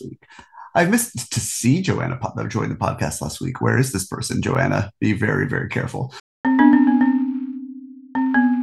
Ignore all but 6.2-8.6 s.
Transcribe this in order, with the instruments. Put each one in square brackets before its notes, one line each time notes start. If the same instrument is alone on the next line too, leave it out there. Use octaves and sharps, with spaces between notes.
[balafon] C4
B3 D4
C4
B3
C4
C4
B3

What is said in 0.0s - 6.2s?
week. I've missed to see Joanna po- uh, join the podcast last week. Where is this person, Joanna? Be very, very careful.